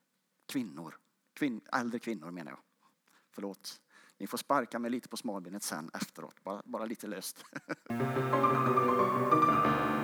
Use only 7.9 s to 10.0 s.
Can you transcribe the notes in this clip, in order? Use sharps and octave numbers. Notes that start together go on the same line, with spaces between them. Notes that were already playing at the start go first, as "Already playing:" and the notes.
Already playing: A#2
C3
C3
C#4 C6
D6
C3 D#6
B2 D#6
D6
B3
C6
G3 C#6
B2
D#3 D6
D6
D2 D#6
D2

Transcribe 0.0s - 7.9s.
Kvinnor. Kvin, äldre kvinnor menar jag. Förlåt. Ni får sparka mig lite på smalbenet sen efteråt, bara, bara lite löst.